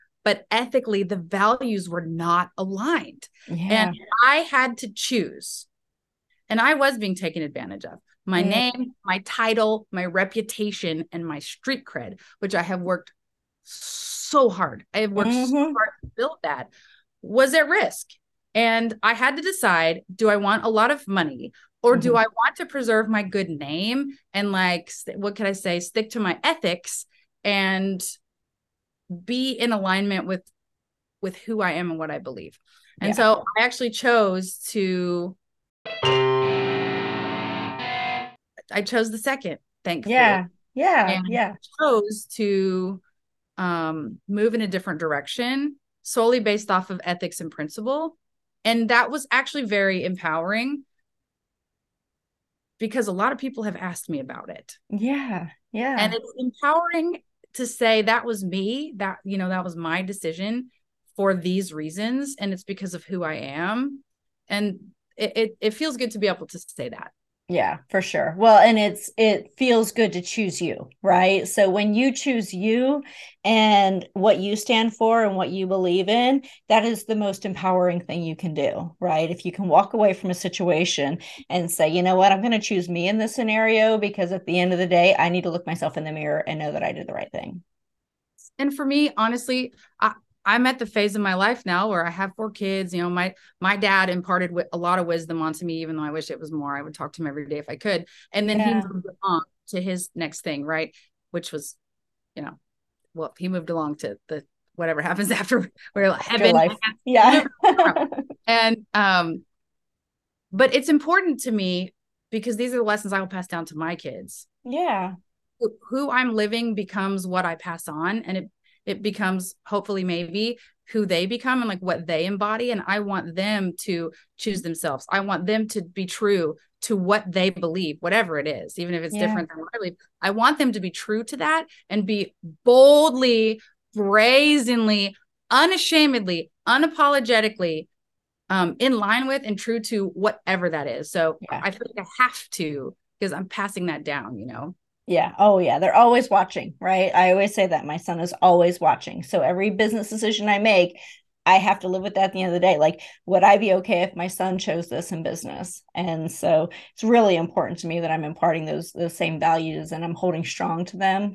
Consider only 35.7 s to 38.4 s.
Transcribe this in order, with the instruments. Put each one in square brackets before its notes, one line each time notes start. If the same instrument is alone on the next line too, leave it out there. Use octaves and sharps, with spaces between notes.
[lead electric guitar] E5
[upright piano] C3 F7 [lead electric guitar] C6
[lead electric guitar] F#2 A2
B3 F4